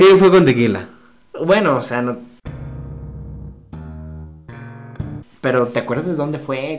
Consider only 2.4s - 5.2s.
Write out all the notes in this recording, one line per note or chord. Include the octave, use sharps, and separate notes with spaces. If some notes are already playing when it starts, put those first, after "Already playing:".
G1 C2 A#2 D#3
D#2
A#2 C#3
A2 D3 D#3 G#3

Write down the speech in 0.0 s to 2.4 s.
Sí, fue con tequila. Bueno, o sea, no,